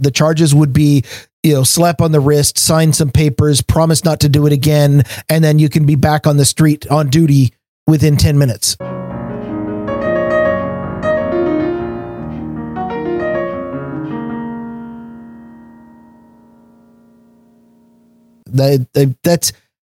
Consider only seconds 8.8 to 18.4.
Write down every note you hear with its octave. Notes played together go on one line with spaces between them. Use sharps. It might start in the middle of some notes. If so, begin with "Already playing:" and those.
Already playing: F1 F#3 C#5
F#3
A#1
G#3
G#2
G#3
A#1 C#5
D#5
F3
C#5
A#1 D#5
F#2 C#5
C#3
G#1
A#3 D#5
C#5
F2
F4
C#3 D#4
A#1 F4
A#1
A#2
D#2
D#3
A#3
F#3 F#4
A#4
D#3
F4
A#1 D#5
F3 C#5
F2
C#3
D#3
A#3
A#3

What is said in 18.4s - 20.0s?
That, that's